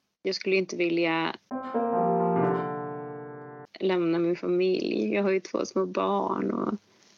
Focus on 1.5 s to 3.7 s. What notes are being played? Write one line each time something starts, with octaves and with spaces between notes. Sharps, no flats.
C4
A#3
F3
G3
F3
C3
D3